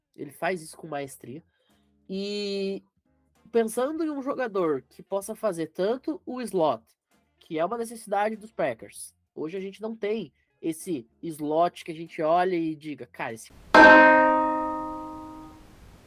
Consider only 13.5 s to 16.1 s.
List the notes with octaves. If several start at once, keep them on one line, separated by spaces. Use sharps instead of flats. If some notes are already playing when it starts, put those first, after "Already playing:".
C4 D#4